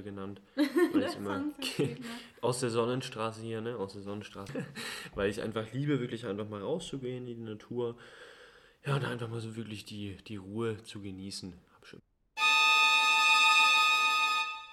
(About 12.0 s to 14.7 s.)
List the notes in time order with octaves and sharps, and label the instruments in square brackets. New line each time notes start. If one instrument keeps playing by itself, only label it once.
[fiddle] A5 D#6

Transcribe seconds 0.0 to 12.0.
genannt. Weil ich immer aus der Sonnenstraße hier, ne? Aus der Sonnenstraße. weil ich einfach liebe, wirklich einfach mal rauszugehen in die Natur. Ja, und einfach mal so wirklich die, die Ruhe zu genießen. Habe schon